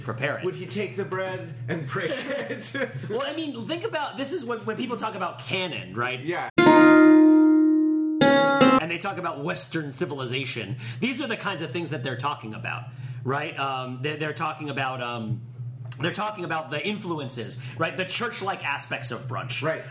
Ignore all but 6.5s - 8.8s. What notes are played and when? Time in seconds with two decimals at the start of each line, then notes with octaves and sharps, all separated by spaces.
6.58 F4
6.66 D#4
8.21 C#4
8.61 C4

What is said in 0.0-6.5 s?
prepare it. Would he take the bread and break it? Well, I mean, think about this is when, when people talk about canon, right? Yeah.